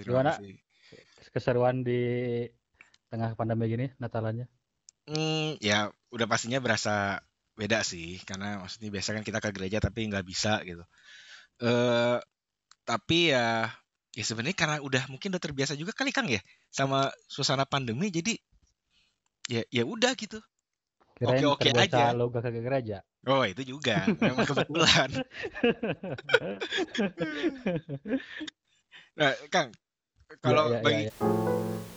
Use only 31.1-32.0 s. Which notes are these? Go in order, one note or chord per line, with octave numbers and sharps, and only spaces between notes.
A2 F3 G#4
B4